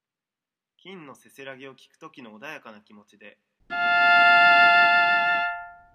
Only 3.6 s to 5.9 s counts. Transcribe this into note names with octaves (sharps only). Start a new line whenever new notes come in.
F5 A5